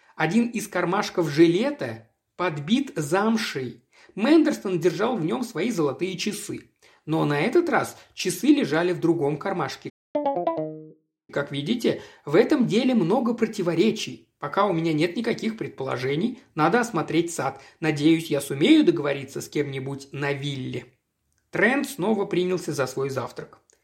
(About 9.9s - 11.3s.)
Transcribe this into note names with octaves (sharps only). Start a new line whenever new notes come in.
D4
C#4
F3
E4
D#3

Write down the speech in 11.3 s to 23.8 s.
Как видите, в этом деле много противоречий. Пока у меня нет никаких предположений, надо осмотреть сад. Надеюсь, я сумею договориться с кем-нибудь на вилле». Трент снова принялся за свой завтрак.